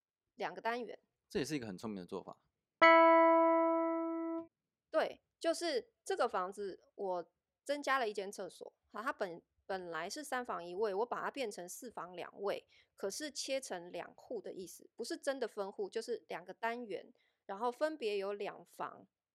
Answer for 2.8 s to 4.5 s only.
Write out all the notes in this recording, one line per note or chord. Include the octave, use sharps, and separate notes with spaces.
E4 E5 B5 C#7